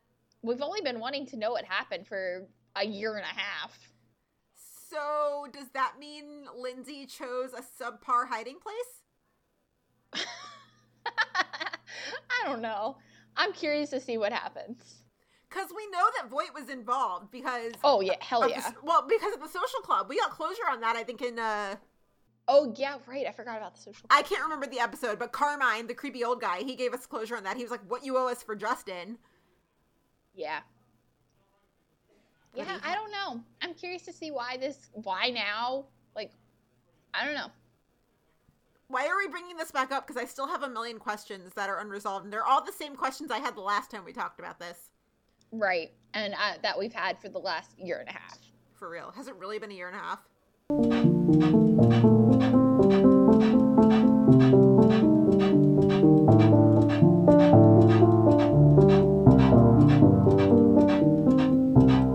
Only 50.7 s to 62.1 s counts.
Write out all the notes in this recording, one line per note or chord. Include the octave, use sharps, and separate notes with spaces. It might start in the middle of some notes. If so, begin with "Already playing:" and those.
Already playing: D4
A#3
F3
D#3
A3
A#2
A3
C4
C4
G3
C4
A3
C4
A3
C4
C3
G3
A3
D#4
G3
D3
G3
D#3
A2
D4
D4
F3
D4
A2
F4
F4
D4
D2
G3
G3
C2
A#2
D3
G2
G3
A#3
D4
D#3
C4
C4
C2